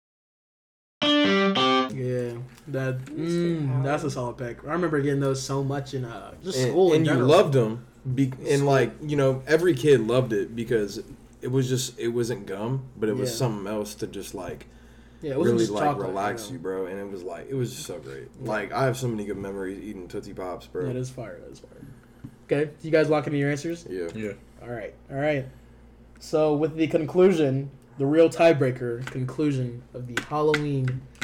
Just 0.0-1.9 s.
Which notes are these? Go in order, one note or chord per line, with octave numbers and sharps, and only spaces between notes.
D4
G3
C4 G4